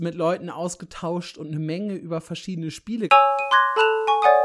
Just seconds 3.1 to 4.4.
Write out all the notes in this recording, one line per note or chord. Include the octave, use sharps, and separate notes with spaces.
C#5 G#5 C#6 E6 F7
D#7
C6 D6 F#6 G#6 A#6
A4 A5 B5 F#6 E7 F7
G#5 C#6
C#5 D5 F#5 G#5 D#6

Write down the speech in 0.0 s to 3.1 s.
mit Leuten ausgetauscht und eine Menge über verschiedene Spiele